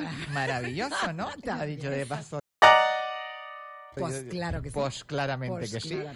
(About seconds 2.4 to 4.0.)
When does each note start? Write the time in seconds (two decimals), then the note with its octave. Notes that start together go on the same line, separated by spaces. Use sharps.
2.62 D5 D#5 F#5 A#5 D6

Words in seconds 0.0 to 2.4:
Maravilloso, ¿no? Te ha dicho de paso.